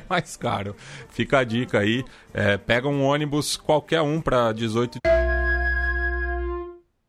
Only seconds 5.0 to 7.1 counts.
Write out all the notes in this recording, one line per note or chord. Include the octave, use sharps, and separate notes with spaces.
B1 F4 E5 G#6